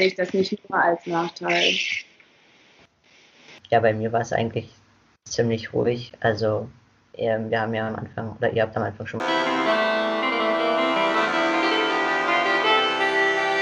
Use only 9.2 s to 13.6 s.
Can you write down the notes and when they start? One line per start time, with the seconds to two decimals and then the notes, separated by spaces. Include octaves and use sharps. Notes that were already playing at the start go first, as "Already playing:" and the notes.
Already playing: E2 C3 F3
9.28 E4
9.46 C4
9.65 E2 E3 G3 A3
10.23 C4
10.31 A#3
10.40 A3
10.59 A#3
10.78 C4
10.96 G3
11.14 E2 D3 F3 A3
11.33 E4
11.52 F4
11.62 G4
11.71 A4
11.88 G4
12.07 G4
12.26 F4
12.45 G4
12.64 F2 C3 E3 G3 A4
13.00 G4
13.38 G4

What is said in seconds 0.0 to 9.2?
sehe ich das nicht nur als Nachteil. Ja, bei mir war es eigentlich ziemlich ruhig. Also ähm, wir haben ja am Anfang, oder ihr habt am Anfang schon